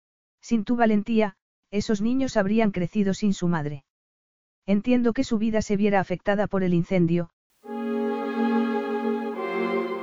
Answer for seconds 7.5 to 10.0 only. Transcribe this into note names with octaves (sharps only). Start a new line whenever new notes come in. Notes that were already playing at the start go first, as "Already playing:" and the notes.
A#3 C#4 G#4 G#5
F#3 A#3 F4 G4 C5 C6